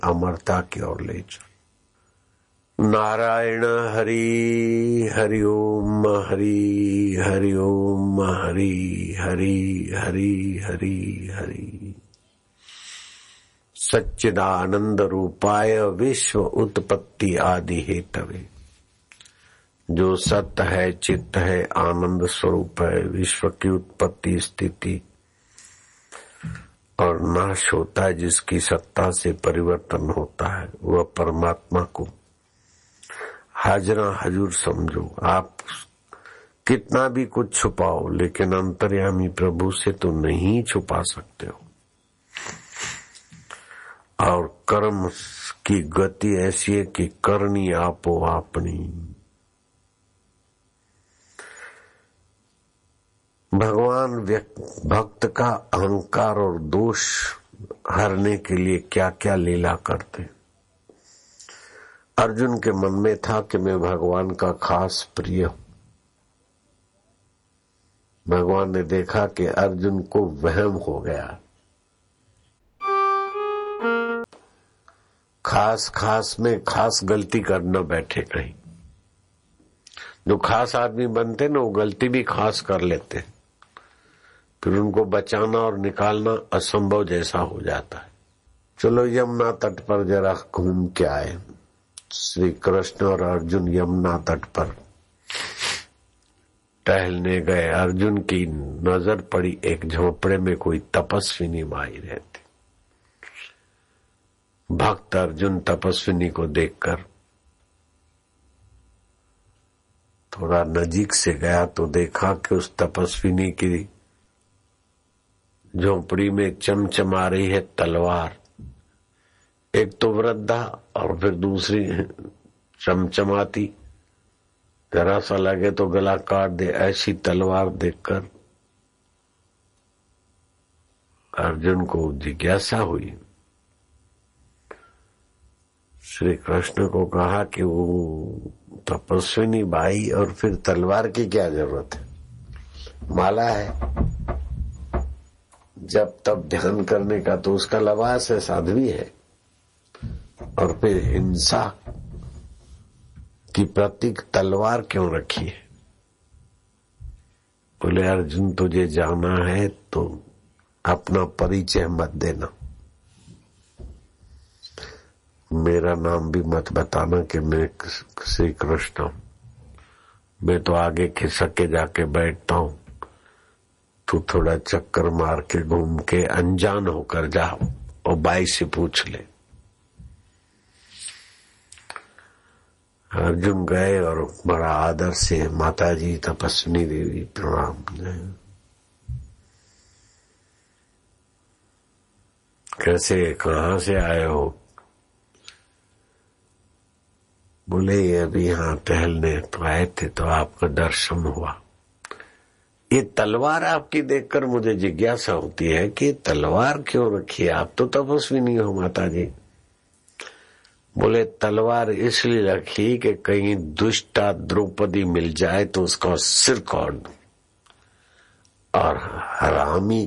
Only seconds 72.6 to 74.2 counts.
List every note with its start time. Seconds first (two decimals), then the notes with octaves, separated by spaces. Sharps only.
72.82 G4 D6
73.33 G#4
73.80 A#3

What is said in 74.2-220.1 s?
खास खास में खास गलती करना बैठे कहीं। जो खास आदमी बनते ना, वो गलती भी खास कर लेते। फिर उनको बचाना और निकालना असंभव जैसा हो जाता है। चलो यमुना तट पर जरा घूम के आए। श्री कृष्ण और अर्जुन यमुना तट पर टहलने गए। अर्जुन की नज़र पड़ी एक झोपड़े में, कोई तपस्विनी माई रहती। भक्त अर्जुन तपस्विनी को देखकर थोड़ा नजीक से गया तो देखा कि उस तपस्विनी की झोपड़ी में चमचमा रही है तलवार। एक तो वृद्धा और फिर दूसरी चमचमाती। जरा सा लगे तो गला काट दे, ऐसी तलवार देखकर अर्जुन को जिज्ञासा हुई। श्री कृष्ण को कहा कि वो तपस्विनी बाई और फिर तलवार की क्या ज़रूरत है? माला है। जब तब ध्यान करने का तो उसका लवास है, साध्वी है। और फिर हिंसा की प्रतीक तलवार क्यों रखी है? बोले, अर्जुन, तुझे जाना है तो अपना परिचय मत देना। मेरा नाम भी मत बताना कि मैं श्री कृष्ण हूँ। मैं तो आगे खिसक के जाके बैठता हूँ। तू थोड़ा चक्कर मार के घूम के अनजान होकर जाओ और बाई से पूछ ले। अर्जुन गए और बड़ा आदर से माता जी तपस्विनी देवी प्रणाम। कैसे, कहा से आए हो? बोले, अभी यहाँ टहलने तो आए थे तो आपका दर्शन हुआ। ये तलवार आपकी देखकर मुझे जिज्ञासा होती है कि तलवार क्यों रखी है? आप तो तपस्वी नहीं हो माता जी बोले, तलवार इसलिए रखी कि कहीं दुष्टा द्रौपदी मिल जाए तो उसका सिर काट दू। और हरामी